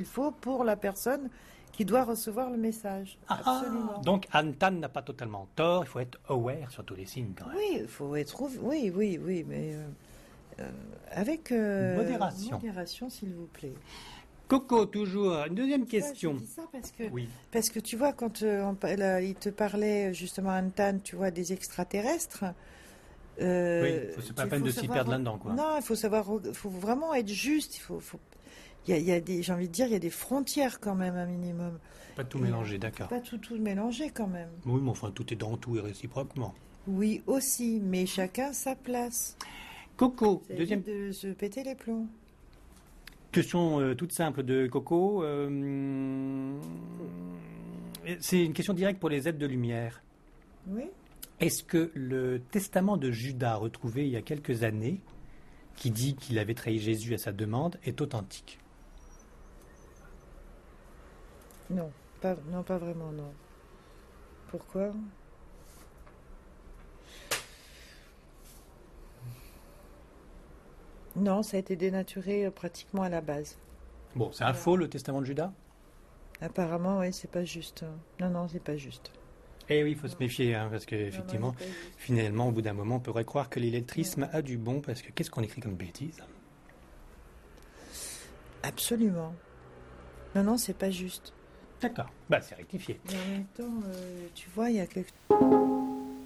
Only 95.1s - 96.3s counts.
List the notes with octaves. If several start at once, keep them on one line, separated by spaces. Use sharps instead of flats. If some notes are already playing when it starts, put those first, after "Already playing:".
G#4
C4
G#4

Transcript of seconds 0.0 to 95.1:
faut pour la personne qui doit recevoir le message. Ah, Absolument. donc Antan n'a pas totalement tort. Il faut être aware sur tous les signes quand même. Oui, il faut être oui, oui, oui, mais euh, avec modération, modération s'il vous plaît. Coco, toujours. Une deuxième question. je dis ça parce que, parce que tu vois, quand euh, il te parlait justement, Antan, tu vois, des extraterrestres. Euh, oui, c'est pas la peine de s'y perdre là-dedans, quoi. Non, il faut savoir, faut vraiment être juste. Il faut, il y a, il y a des, j'ai envie de dire, il y a des frontières quand même, un minimum. Pas tout mélanger, d'accord. Pas tout, tout mélanger quand même. Oui, mais enfin, tout est dans tout et réciproquement. Oui, aussi, mais chacun sa place. Coco, deuxième de se péter les plombs. Question euh, toute simple de Coco. euh, c'est une question directe pour les aides de lumière. Oui. Est-ce que le testament de Judas retrouvé il y a quelques années, qui dit qu'il avait trahi Jésus à sa demande, est authentique? Non, pas, non, pas vraiment, non. Pourquoi? Non, ça a été dénaturé euh, pratiquement à la base. Bon, c'est un faux le testament de Judas? Apparemment, oui, c'est pas juste. Non, non, c'est pas juste. Eh oui, il faut se méfier, hein, parce que Non, non, effectivement, finalement, au bout d'un moment, on pourrait croire que l'illettrisme a du bon, parce que qu'est-ce qu'on écrit comme bêtise? Absolument. Non, non, c'est pas juste. D'accord, bah c'est rectifié. En même temps, euh, tu vois, il y a quelque